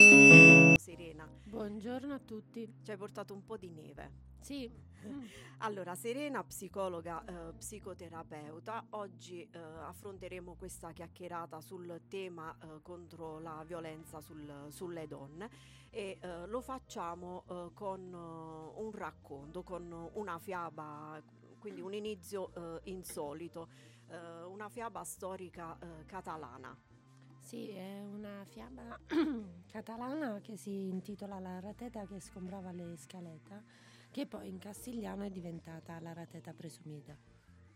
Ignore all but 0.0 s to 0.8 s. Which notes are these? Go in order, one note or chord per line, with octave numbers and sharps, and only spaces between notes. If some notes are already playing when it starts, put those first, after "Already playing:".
Already playing: G#3 E7
C#3
E3
C#3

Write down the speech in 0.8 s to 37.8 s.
Serena. Buongiorno a tutti. Ci hai portato un po' di neve. Sì. Allora, Serena, psicologa, eh, psicoterapeuta, oggi eh, affronteremo questa chiacchierata sul tema eh, contro la violenza sul, sulle donne e eh, lo facciamo eh, con eh, un racconto, con una fiaba, quindi un inizio insolito, una fiaba storica catalana. Sì, è una fiaba catalana che si intitola La rateta che scombrava le scaleta, che poi in castigliano è diventata La rateta presumita.